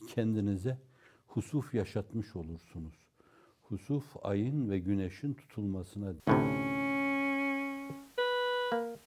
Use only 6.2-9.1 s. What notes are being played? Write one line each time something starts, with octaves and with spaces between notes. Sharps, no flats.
D2 A2 C3 C#4
B4
A#3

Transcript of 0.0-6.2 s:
kendinize husuf yaşatmış olursunuz. Husuf ayın ve güneşin tutulmasına